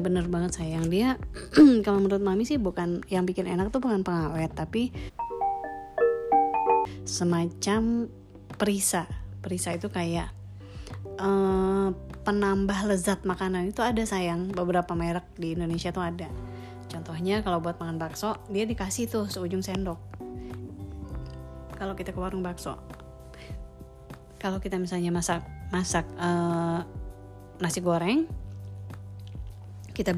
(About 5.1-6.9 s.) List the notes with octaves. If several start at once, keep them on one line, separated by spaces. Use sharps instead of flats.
A#5
G4 A#4
G5
D4 D#5
G4 A#4 D#5
D4 G5
A5
G4 A#4 A5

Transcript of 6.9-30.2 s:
semacam perisa perisa itu kayak eh, penambah lezat makanan itu ada sayang. Beberapa merek di Indonesia tuh ada. Contohnya kalau buat makan bakso dia dikasih tuh seujung sendok. Kalau kita ke warung bakso. Kalau kita misalnya masak masak eh, nasi goreng kita